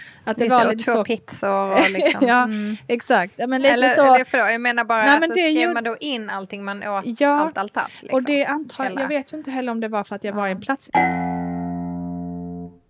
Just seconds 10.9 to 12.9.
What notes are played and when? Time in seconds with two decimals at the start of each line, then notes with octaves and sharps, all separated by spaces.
10.95 F2 F#5 G#5